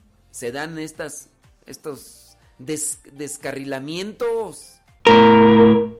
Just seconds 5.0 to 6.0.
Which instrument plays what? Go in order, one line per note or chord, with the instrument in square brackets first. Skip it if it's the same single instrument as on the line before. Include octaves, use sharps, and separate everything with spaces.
[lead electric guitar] A2 A#4